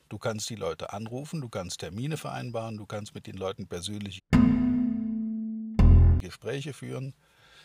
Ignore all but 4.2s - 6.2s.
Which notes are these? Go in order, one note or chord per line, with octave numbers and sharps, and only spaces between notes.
A3 B3
E1